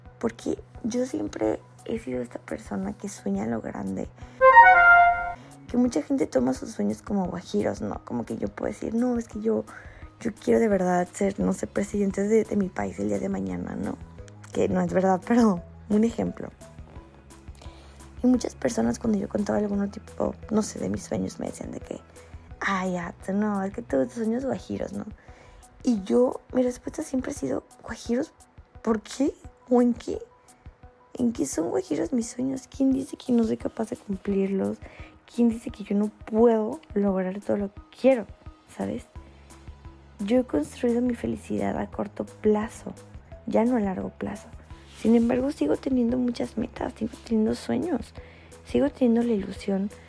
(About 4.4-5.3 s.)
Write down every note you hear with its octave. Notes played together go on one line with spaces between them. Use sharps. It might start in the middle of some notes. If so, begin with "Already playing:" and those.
C5
A#5
F#5
F5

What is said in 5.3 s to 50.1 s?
que mucha gente toma sus sueños como guajiros, ¿no? Como que yo puedo decir, no, es que yo, yo quiero de verdad ser, no sé, presidente de, de mi país el día de mañana, ¿no? Que no es verdad, pero un ejemplo. Y muchas personas cuando yo contaba algún tipo, no sé, de mis sueños me decían de que, ay, ya, no, es que todos tus sueños guajiros, ¿no? Y yo, mi respuesta siempre ha sido, guajiros, ¿por qué? ¿O en qué? ¿En qué son guajiros mis sueños? ¿Quién dice que no soy capaz de cumplirlos? ¿Quién dice que yo no puedo lograr todo lo que quiero? ¿Sabes? Yo he construido mi felicidad a corto plazo, ya no a largo plazo. Sin embargo, sigo teniendo muchas metas, sigo teniendo sueños, sigo teniendo la ilusión